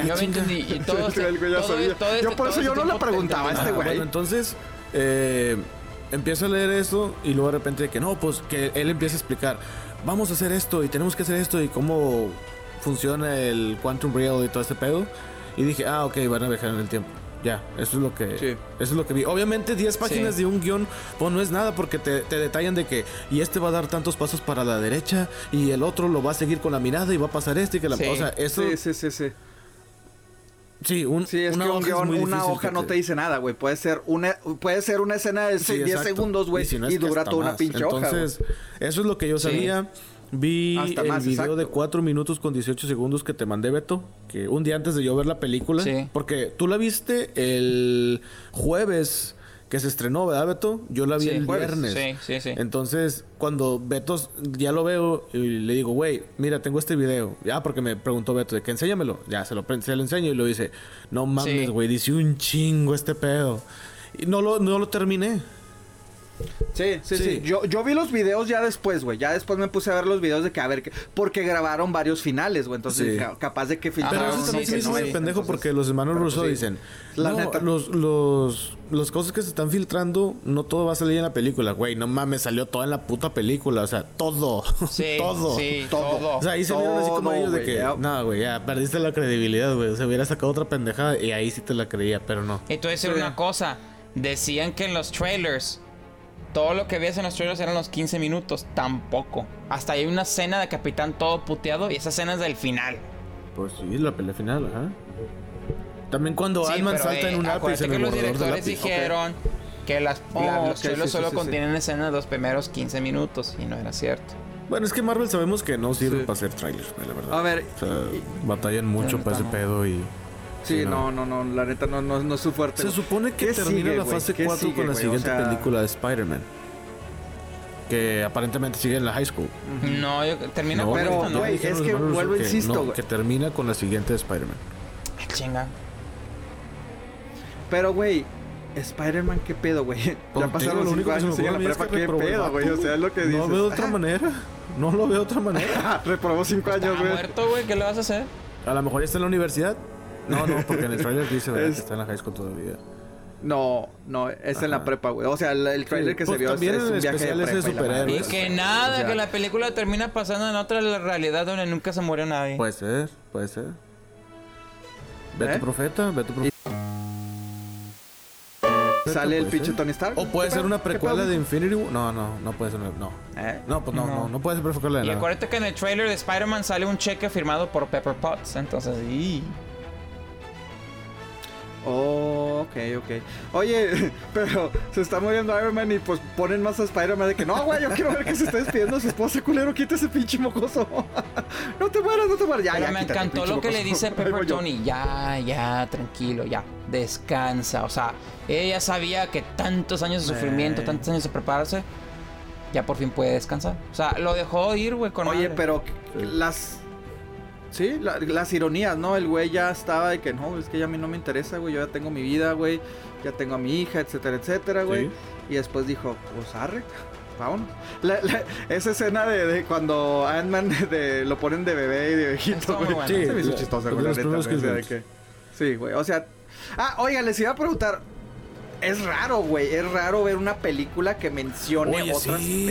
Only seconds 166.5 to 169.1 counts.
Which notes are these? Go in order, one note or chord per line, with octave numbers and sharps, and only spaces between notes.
D2 G#2
A#2 A3 C#5 D5